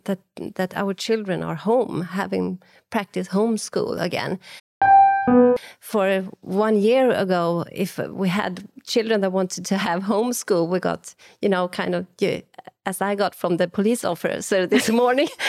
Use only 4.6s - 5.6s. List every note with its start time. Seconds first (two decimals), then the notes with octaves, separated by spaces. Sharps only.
4.82 G5
5.27 B3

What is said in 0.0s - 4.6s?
That that our children are home having practice homeschool again.